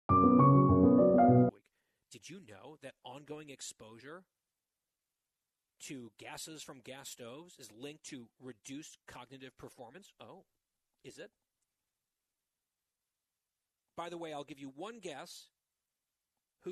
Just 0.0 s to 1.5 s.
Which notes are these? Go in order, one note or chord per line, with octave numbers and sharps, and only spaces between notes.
F#2 D6
B3
C#3 C#6
F#3
F#2
B3
F#3 D5
B3 F5
B2